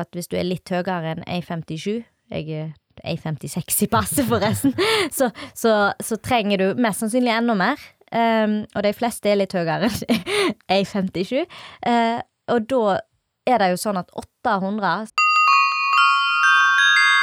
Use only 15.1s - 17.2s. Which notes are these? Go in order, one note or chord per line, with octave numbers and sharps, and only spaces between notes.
D#6
D#6
C#6
D#6
D#6
D#6
F6
G6
G6
G#6
C7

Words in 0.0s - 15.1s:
at hvis du er litt høyere enn 1,57 Jeg er 1,56 i passet, forresten. så, så, så, trenger du mest sannsynlig enda mer. Um, og de fleste er litt høyere enn 1,57. Uh, og da er det jo sånn at 800,